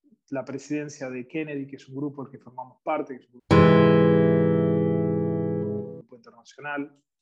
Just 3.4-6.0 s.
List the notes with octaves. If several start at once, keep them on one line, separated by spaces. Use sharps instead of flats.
G#2 C3 E3 G#3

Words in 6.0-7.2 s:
grupo internacional,